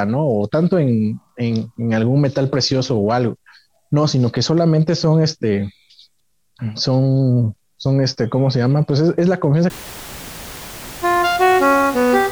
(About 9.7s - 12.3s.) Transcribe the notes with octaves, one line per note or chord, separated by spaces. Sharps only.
F4
F5
F#4
C#4
B3
G4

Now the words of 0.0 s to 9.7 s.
¿no? O tanto en, en, algún metal precioso o algo. No, sino que solamente son este, son, son este, ¿cómo se llama? Pues es, la confianza